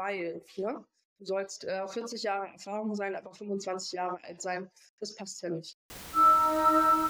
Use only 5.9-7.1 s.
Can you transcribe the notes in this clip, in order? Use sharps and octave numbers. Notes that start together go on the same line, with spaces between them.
D#4 E6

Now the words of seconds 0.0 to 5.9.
weil ne, du sollst äh, 40 Jahre Erfahrung sein, aber 25 Jahre alt sein. Das passt ja nicht.